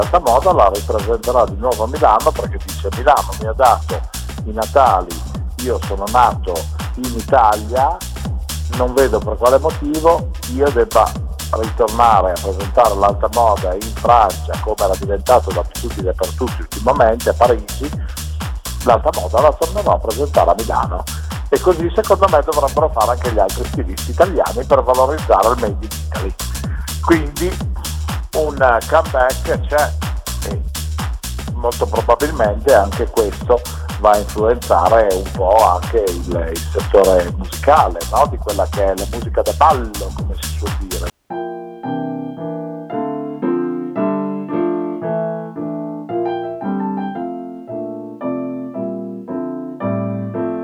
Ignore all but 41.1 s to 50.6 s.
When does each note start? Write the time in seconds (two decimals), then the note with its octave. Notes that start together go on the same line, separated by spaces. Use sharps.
41.30 F3 A#3 E4 G5
41.83 C3 E3 A#3 D4 G5
42.37 E3 A#3 D4
42.90 D3 A3 C4 E4 F5
43.42 D3 F3 C4
43.96 D3 G3 D4 E5
44.49 F3 A3 D4
45.02 E3 A3 E4
45.56 E3 A3 D4
46.09 A#2 F3 A#3 E4 F5
46.25 G5
46.43 E5
46.61 D3 G3 C4 G5
46.80 A5
46.97 G5
47.14 F3 A3 C4 E4 F5
47.67 A#2 A3 D4 E5
48.21 C3 F3 A3 C4 D5
48.74 A#2 G3 C4 E4 E5
49.28 D3 F3 C4 E4
49.80 A2 G3 C4 E4 D5
50.34 F3 A3 C4